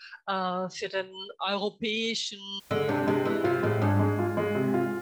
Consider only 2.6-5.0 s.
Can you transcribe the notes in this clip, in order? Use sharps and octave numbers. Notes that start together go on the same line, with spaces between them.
D3 G#3
C3 D4
C3 G#3
E3 G#3
C3 F4
A2 G#3
G#2 D4
G#3
F4
G#3
C3
F4